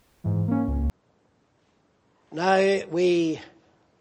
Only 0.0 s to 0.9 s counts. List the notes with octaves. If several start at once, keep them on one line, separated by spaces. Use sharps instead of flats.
G#2 E3
A#3 C#4
C#2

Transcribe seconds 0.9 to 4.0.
Now we